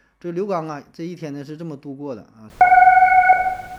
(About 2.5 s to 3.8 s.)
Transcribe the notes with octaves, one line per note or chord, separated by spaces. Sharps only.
F#5